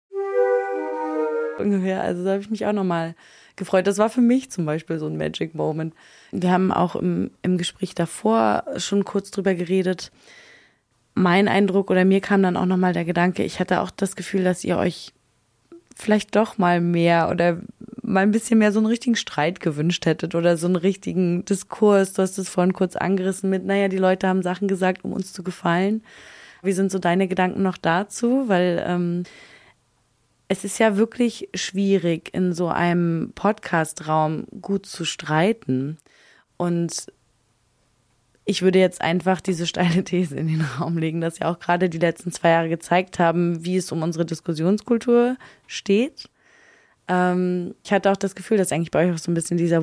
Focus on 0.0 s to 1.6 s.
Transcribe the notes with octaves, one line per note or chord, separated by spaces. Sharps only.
G4
B4
G5
D#4
D#4
A#4
C#5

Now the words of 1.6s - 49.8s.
ungefähr. Also da habe ich mich auch nochmal gefreut. Das war für mich zum Beispiel so ein Magic Moment. Wir haben auch im, im Gespräch davor schon kurz drüber geredet. Mein Eindruck oder mir kam dann auch nochmal der Gedanke, ich hatte auch das Gefühl, dass ihr euch vielleicht doch mal mehr oder mal ein bisschen mehr so einen richtigen Streit gewünscht hättet oder so einen richtigen Diskurs. Du hast es vorhin kurz angerissen mit, naja, die Leute haben Sachen gesagt, um uns zu gefallen. Wie sind so deine Gedanken noch dazu? Weil ähm, es ist ja wirklich schwierig, in so einem Podcast-Raum gut zu streiten. Und ich würde jetzt einfach diese steile These in den Raum legen, dass ja auch gerade die letzten zwei Jahre gezeigt haben, wie es um unsere Diskussionskultur steht. Ähm, ich hatte auch das Gefühl, dass eigentlich bei euch auch so ein bisschen dieser